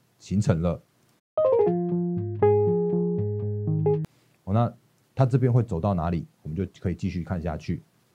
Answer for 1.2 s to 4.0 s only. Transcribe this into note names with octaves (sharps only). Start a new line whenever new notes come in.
D#5
C5
A#4
G#4
F3 F4
F3
G#2
G#2 G#4
F3
F3
G#2
G#2
D#3
G#4